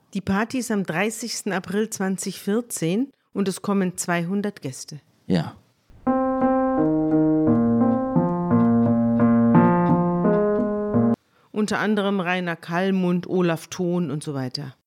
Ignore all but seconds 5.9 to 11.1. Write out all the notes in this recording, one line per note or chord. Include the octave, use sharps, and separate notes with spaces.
C4
C4
D#3
D#3
A#2
C4
F3
A#2
A#2
A#2
F3
F3
G#3
G#3
A#2